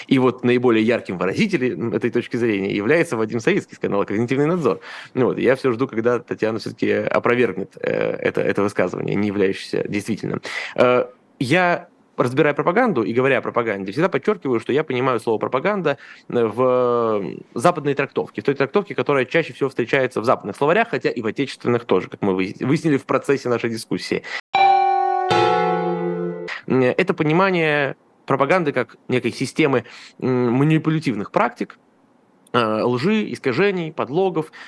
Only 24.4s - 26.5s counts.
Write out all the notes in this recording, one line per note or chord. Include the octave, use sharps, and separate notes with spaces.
F#4 D5 G5
F3 A4 B4 G#5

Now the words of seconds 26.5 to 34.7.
Это понимание пропаганды как некой системы манипулятивных практик, лжи, искажений, подлогов